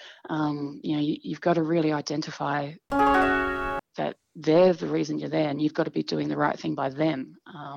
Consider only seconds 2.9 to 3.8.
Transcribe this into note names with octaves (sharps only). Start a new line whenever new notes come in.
C#4
G#4
C#5
F#4
E5